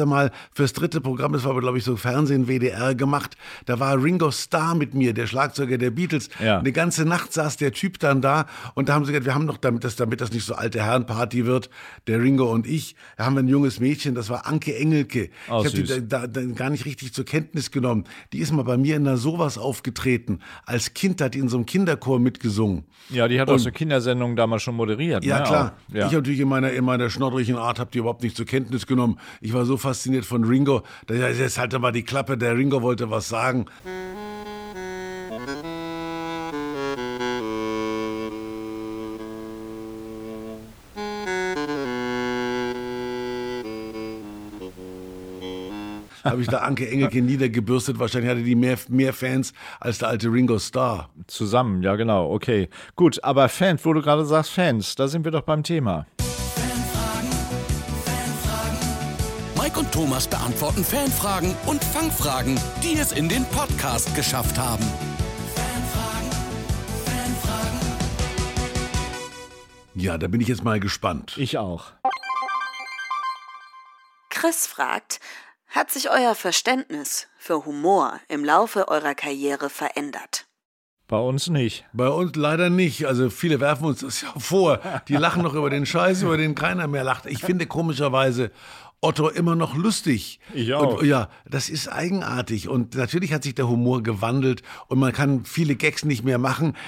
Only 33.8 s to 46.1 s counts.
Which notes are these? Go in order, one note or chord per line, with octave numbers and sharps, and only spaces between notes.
F#3
G#3
G#3
F#3
A2
B2
C#3
D3
E3
D3
C#3
B2
B2
A2
A2
A2
G#3
F#3
D3
D3
C#3
B2
B2
A2
A2
G#2
G#2
F#2
F#2
F#2
G#2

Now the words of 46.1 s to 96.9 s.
Habe ich da Anke Engelke niedergebürstet. Wahrscheinlich hatte die mehr, mehr Fans als der alte Ringo Starr. Zusammen, ja genau, okay. Gut, aber Fans, wo du gerade sagst Fans, da sind wir doch beim Thema. Mike und Thomas beantworten Fanfragen und Fangfragen, die es in den Podcast geschafft haben. Ja, da bin ich jetzt mal gespannt. Ich auch. Chris fragt, hat sich euer Verständnis für Humor im Laufe eurer Karriere verändert? Bei uns nicht. Bei uns leider nicht. Also viele werfen uns das ja vor. Die lachen noch über den Scheiß, über den keiner mehr lacht. Ich finde komischerweise Otto immer noch lustig. Ich auch. Und, ja, das ist eigenartig. Und natürlich hat sich der Humor gewandelt und man kann viele Gags nicht mehr machen.